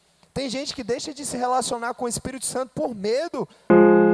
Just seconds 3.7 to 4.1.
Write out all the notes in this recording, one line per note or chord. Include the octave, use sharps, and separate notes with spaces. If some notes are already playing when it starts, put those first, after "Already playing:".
Already playing: F3 G#3